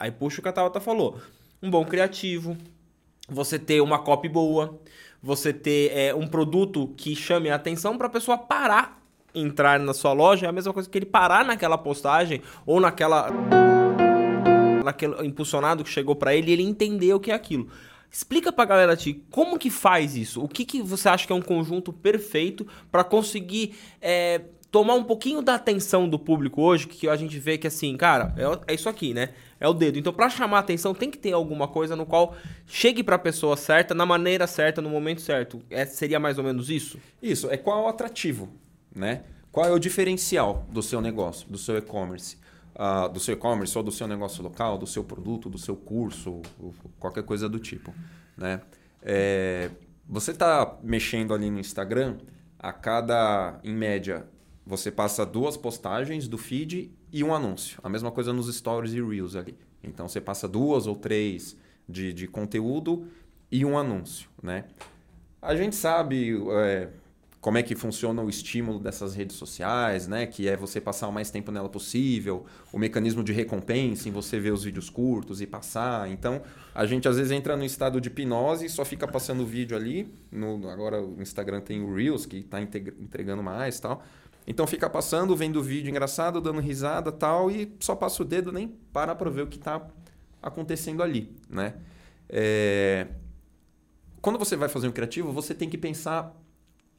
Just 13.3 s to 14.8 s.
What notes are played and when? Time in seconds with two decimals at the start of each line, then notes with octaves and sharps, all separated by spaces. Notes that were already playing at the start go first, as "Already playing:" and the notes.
Already playing: B2 G3 A#3
13.52 F#4
13.99 F4
14.45 F4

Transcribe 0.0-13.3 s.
Aí puxa o que a Tabata falou. Um bom criativo, você ter uma copy boa, você ter é, um produto que chame a atenção para a pessoa parar entrar na sua loja é a mesma coisa que ele parar naquela postagem ou naquela,